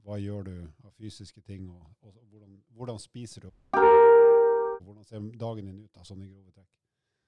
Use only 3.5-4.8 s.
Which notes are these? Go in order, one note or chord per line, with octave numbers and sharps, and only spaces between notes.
G4 A#4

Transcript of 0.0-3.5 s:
Hva gjør du av fysiske ting? Og, og hvordan, hvordan spiser du?